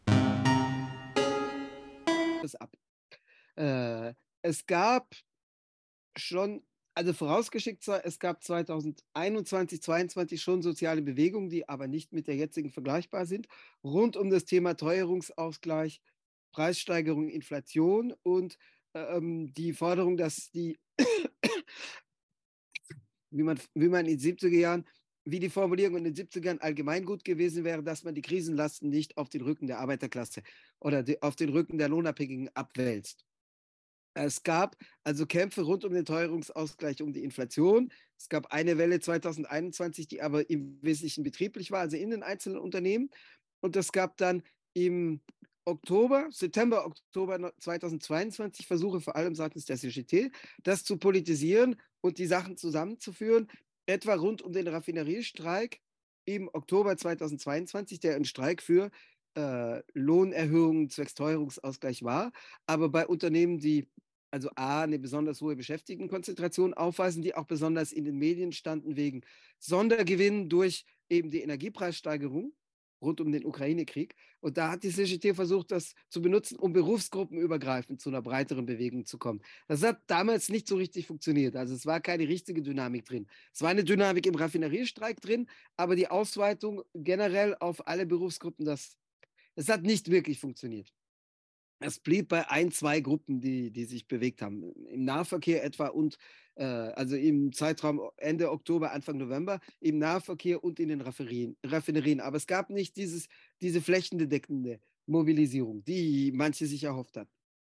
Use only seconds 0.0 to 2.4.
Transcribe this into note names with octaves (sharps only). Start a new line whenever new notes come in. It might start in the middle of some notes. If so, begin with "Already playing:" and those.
G#2 C3
C3 A#5
C#4 G#4
E4